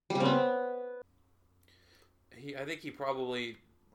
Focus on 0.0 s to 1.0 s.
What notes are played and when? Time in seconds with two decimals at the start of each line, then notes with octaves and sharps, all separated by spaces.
0.10 G3
0.15 C#3
0.20 C4
0.25 B3